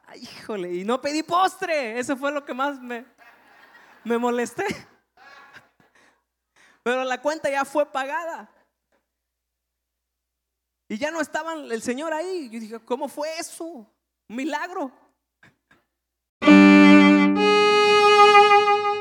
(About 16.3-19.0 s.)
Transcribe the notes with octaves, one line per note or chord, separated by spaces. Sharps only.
G3 D4
G#4